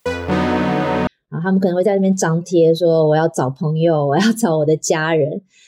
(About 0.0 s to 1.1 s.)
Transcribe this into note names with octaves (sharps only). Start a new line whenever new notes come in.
F2 B4
D3 F#3 B3 D#4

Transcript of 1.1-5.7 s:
然后他们可能会在那边张贴说我要找朋友，我要找我的家人，